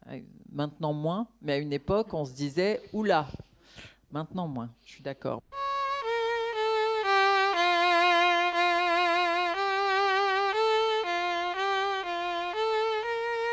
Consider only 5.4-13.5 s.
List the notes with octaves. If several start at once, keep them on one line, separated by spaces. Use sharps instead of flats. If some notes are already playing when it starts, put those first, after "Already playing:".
C#5
A#4
A4
G4
F4
F4
G4
A4
F4
G4
F4
A4
A#4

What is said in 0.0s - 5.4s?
maintenant moins, mais à une époque on se disait oula, Maintenant, moins, je suis d'accord.